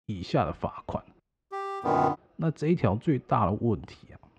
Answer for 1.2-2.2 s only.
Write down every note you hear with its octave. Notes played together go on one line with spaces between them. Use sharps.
G4
F#2 A#2 D3 D#3 B3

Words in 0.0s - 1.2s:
以下的罚款。